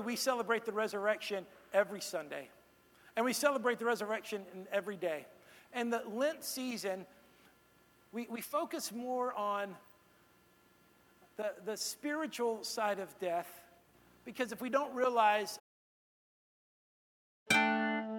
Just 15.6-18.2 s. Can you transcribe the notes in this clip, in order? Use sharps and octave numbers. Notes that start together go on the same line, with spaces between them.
A3 D4 F#5 G5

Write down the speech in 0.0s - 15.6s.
we celebrate the resurrection every Sunday. And we celebrate the resurrection in every day. And the Lent season, we, we focus more on the, the spiritual side of death because if we don't realize